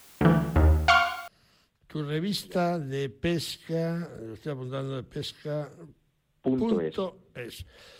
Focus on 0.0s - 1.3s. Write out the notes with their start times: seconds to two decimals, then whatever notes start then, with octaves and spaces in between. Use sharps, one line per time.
0.21 D2 E3
0.56 D#2
0.88 F5 F#5 C6 C#6 F6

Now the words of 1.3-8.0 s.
Tu revista de pesca, lo estoy apuntando de pesca. Punto es. es.